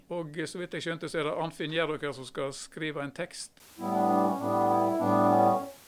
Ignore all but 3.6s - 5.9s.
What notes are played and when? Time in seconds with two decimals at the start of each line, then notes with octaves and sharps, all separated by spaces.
3.78 A2 G3 B3 E4
3.94 D4
4.09 D4
4.24 C#4
4.39 A2 G3 B3 D4
4.70 E4
4.99 A2 G3 B3 D4
5.30 C#4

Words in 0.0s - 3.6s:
Og så vidt jeg skjønte, så er det Arnfinn Gjerdøker som skal skrive en tekst